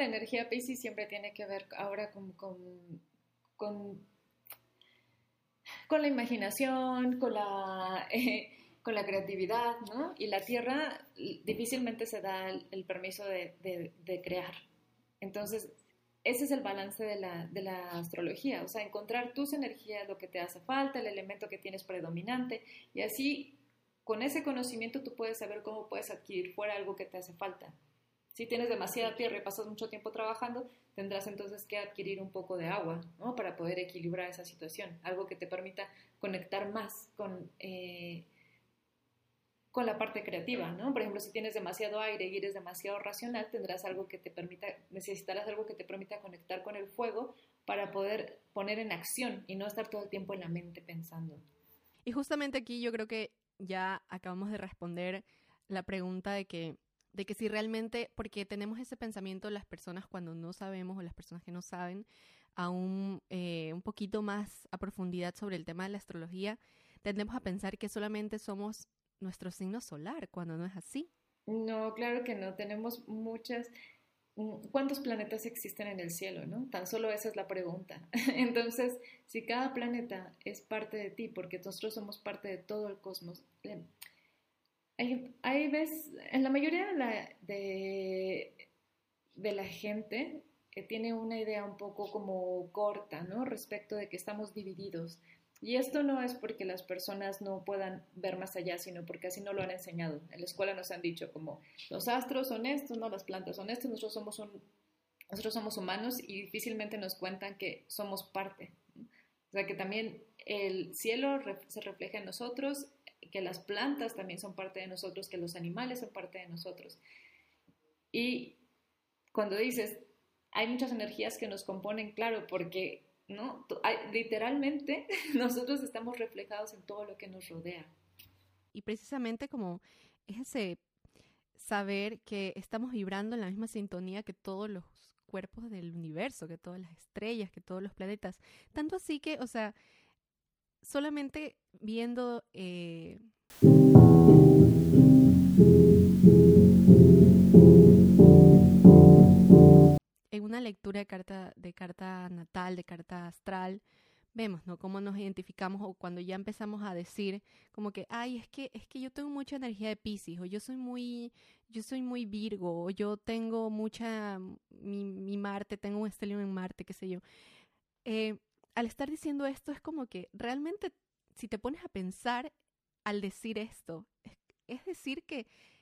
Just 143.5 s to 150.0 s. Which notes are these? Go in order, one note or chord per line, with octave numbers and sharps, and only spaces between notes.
C3 D#3 G3 C4
E2
C3 D#3 G3 C4
E2
C3 D#3 G3 C4
F#1
F2 C3 E3 G#3
F#1
F2 C3 E3 G#3
F#1
F2 C3 E3 G#3
F#1
F2 C3 E3 G#3
F#1
F2 D3 G3
F#1
F2 D3 G3
F#1
F2 D3 G3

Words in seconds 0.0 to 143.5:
La energía Pisces siempre tiene que ver ahora con, con, con con la imaginación, con la, eh, con la creatividad, ¿no? Y la Tierra difícilmente se da el, permiso de, de, crear. Entonces, ese es el balance de la, de la, astrología, o sea, encontrar tus energías, lo que te hace falta, el elemento que tienes predominante, y así, con ese conocimiento tú puedes saber cómo puedes adquirir fuera algo que te hace falta. Si tienes demasiada tierra y pasas mucho tiempo trabajando, tendrás entonces que adquirir un poco de agua, ¿no? Para poder equilibrar esa situación, algo que te permita conectar más con, eh, con la parte creativa, ¿no? Por ejemplo, si tienes demasiado aire y eres demasiado racional, tendrás algo que te permita, necesitarás algo que te permita conectar con el fuego para poder poner en acción y no estar todo el tiempo en la mente pensando. Y justamente aquí yo creo que ya acabamos de responder la pregunta de que de que si realmente, porque tenemos ese pensamiento las personas cuando no sabemos o las personas que no saben aún eh, un poquito más a profundidad sobre el tema de la astrología, tendemos a pensar que solamente somos nuestro signo solar, cuando no es así. No, claro que no, tenemos muchas... Mm, ¿Cuántos planetas existen en el cielo? ¿no? Tan solo esa es la pregunta. Entonces, si cada planeta es parte de ti, porque nosotros somos parte de todo el cosmos, eh, hay, veces, en la mayoría de la, de, la gente que tiene una idea un poco como corta, ¿no? Respecto de que estamos divididos. Y esto no es porque las personas no puedan ver más allá, sino porque así no lo han enseñado. En la escuela nos han dicho como los astros son estos, no las plantas son estos, nosotros somos nosotros somos humanos y difícilmente nos cuentan que somos parte. O sea que también el cielo se refleja en nosotros, que las plantas también son parte de nosotros, que los animales son parte de nosotros. Y cuando dices, hay muchas energías que nos componen, claro, porque ¿no? Literalmente nosotros estamos reflejados en todo lo que nos rodea. Y precisamente como ese saber que estamos vibrando en la misma sintonía que todos los cuerpos del universo, que todas las estrellas, que todos los planetas. Tanto así que, o sea, solamente viendo eh,